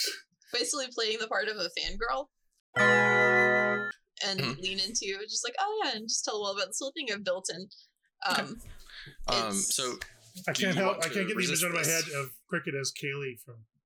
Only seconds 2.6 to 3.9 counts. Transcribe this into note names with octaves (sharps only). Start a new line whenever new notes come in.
B2 G#3 F#4 B4 F6 A6 B6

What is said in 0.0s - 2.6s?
basically playing the part of a fangirl